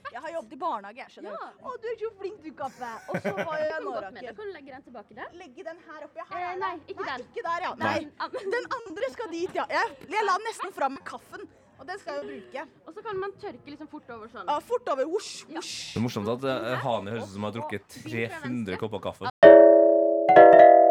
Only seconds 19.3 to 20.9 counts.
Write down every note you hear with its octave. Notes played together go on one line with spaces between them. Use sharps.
E4 G#4 C#5 D5 E5
F#5
E4 G4 B4 D5 D#5 F5
E5
D#5 F5